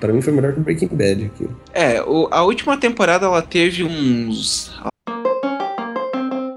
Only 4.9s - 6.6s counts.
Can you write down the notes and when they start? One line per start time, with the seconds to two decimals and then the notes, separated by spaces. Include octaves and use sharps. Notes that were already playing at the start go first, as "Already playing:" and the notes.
5.07 A#3
5.25 C5
5.43 C#4
5.60 G4
5.78 A#3
5.96 C5
6.13 C4
6.31 C4